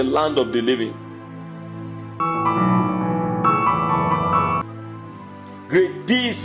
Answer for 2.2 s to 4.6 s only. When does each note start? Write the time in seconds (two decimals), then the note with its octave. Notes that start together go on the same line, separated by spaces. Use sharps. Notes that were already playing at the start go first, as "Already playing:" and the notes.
Already playing: E3 C#6 E6
2.34 A2
2.45 B5 D6
2.56 B1
2.79 B1
3.01 E3
3.23 A2
3.44 C#3 C#6 E6
3.66 E2 B5 D6
3.89 F#1 A5 C#6
4.11 F#1 B5 D6
4.33 C#3 C#6 E6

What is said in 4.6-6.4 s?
Great peace